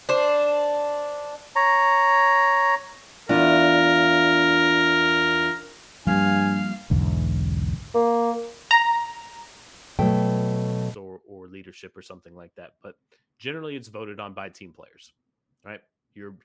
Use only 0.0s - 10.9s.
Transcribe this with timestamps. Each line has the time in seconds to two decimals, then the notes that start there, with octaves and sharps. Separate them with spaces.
0.09 D4 C5
1.56 C#5 A#5
3.29 E2 D4 F4 A#4
6.07 G2 F3 G3 A#3 F5 G#5
6.90 B1 E2 G#2 D3
7.95 A#3
8.71 A#5
9.99 B2 F#3 A3 G5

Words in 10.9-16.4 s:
or or leadership or something like that. But generally, it's voted on by team players, right? Your